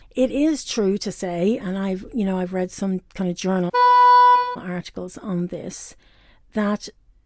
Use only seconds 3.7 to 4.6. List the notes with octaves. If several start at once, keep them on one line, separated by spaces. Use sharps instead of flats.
B4